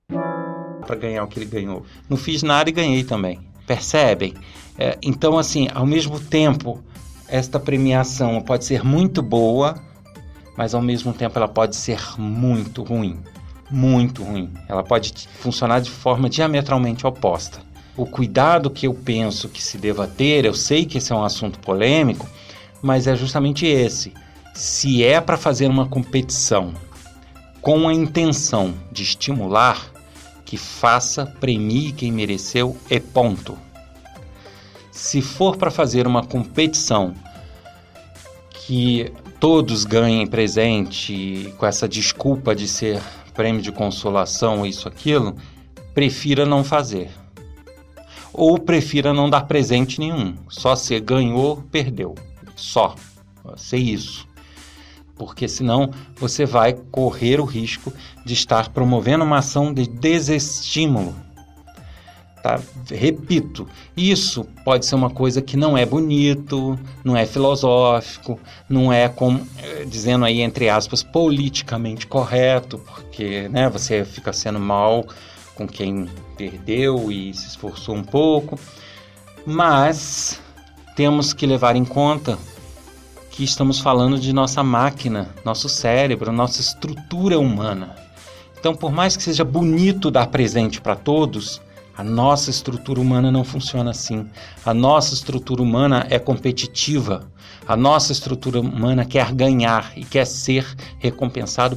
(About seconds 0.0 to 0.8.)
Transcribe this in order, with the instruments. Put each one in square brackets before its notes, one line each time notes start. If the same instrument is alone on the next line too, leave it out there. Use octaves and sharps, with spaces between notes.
[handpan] E3 F3 C#4 E4 D5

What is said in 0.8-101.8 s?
para ganhar o que ele ganhou. Não fiz nada e ganhei também. Percebem? É, então, assim, ao mesmo tempo, esta premiação pode ser muito boa, mas ao mesmo tempo ela pode ser muito ruim. Muito ruim. Ela pode funcionar de forma diametralmente oposta. O cuidado que eu penso que se deva ter, eu sei que esse é um assunto polêmico, mas é justamente esse. Se é para fazer uma competição com a intenção de estimular, que faça, premie quem mereceu e ponto. Se for para fazer uma competição que todos ganhem presente com essa desculpa de ser prêmio de consolação, isso, aquilo, prefira não fazer. Ou prefira não dar presente nenhum. Só se ganhou, perdeu. Só. Ser isso porque senão você vai correr o risco de estar promovendo uma ação de desestímulo. Tá? Repito, isso pode ser uma coisa que não é bonito, não é filosófico, não é, como, eh, dizendo aí entre aspas, politicamente correto, porque né, você fica sendo mal com quem perdeu e se esforçou um pouco, mas temos que levar em conta que estamos falando de nossa máquina, nosso cérebro, nossa estrutura humana. Então, por mais que seja bonito dar presente para todos, a nossa estrutura humana não funciona assim. A nossa estrutura humana é competitiva. A nossa estrutura humana quer ganhar e quer ser recompensado